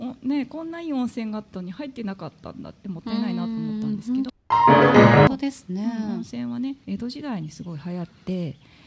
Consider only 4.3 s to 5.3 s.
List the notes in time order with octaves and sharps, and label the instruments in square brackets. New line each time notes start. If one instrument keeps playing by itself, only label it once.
[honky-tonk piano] A#5 C6
C#3 A3 A#3 D4
C#3 B3
A#2 G#3
G#2 D3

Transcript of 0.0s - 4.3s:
ねこんないい温泉があったのに入ってなかったんだってもったいないなと思ったんですけど。